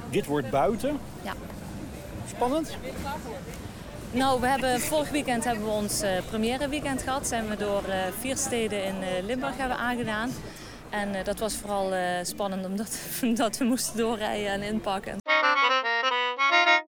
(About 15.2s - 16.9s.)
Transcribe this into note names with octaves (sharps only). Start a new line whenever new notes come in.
C#4 D#4
C4 D4
C#4
B3
C4
A#3
C4
B3
C#4
D#4 F4
D#4 F4